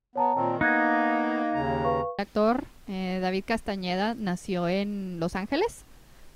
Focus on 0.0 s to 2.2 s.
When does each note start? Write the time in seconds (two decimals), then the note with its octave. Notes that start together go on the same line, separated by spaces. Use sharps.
0.16 B3 C#5 A5 A#5
0.35 A#2 D#3 C4
0.61 A#3 B3 D#4 F#6 G#6 A#6
1.54 D#2 C#3 A#5
1.84 B4 F5 C#6